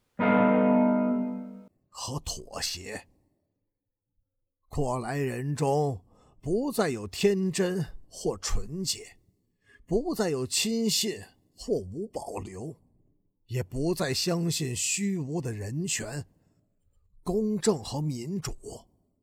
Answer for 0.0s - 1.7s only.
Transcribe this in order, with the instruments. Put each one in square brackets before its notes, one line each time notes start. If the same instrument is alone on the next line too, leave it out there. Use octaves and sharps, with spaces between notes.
[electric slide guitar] G3 B3 D#4 A4 F5